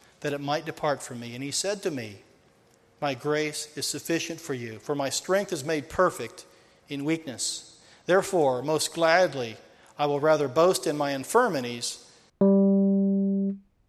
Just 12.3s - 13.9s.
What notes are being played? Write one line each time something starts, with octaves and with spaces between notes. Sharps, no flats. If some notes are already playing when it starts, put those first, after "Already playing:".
G3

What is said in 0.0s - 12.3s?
that it might depart from me. And he said to me, My grace is sufficient for you, for my strength is made perfect in weakness. Therefore, most gladly, I will rather boast in my infirmities,